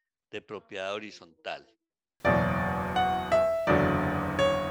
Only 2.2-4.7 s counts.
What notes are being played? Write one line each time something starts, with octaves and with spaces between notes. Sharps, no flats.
F#1 E2 B2 F#3 D5
F#5
E5
F#1 E2 D3 F#3 D5
C#5